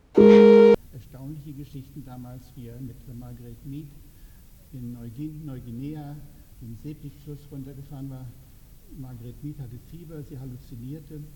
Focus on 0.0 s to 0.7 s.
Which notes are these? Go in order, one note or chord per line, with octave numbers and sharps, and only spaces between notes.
G#3 A#4